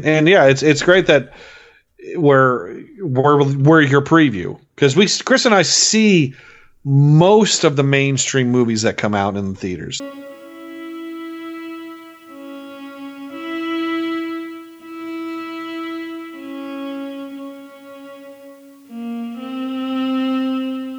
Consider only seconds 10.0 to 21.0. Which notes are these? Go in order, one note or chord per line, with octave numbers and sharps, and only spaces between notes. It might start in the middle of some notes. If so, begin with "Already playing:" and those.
Already playing: C#4
E4
C#4
E4
E4
C#4
C#4
A#3
C4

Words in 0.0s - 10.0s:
and yeah, it's it's great that we're we're we're your preview because we Chris and I see most of the mainstream movies that come out in the theaters.